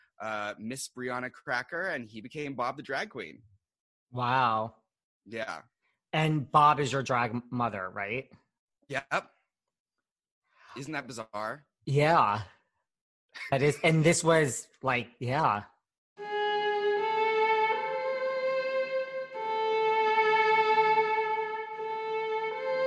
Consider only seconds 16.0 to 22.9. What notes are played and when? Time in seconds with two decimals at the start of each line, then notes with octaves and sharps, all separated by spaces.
16.21 G#4
16.99 A4
17.79 C5
19.38 A4
21.77 A4
22.56 C5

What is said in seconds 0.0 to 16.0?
uh, Miss Brianna Cracker, and he became Bob the drag queen. Wow. Yeah. And Bob is your drag mother, right? Yep. Isn't that bizarre? Yeah. That is, and this was like, yeah,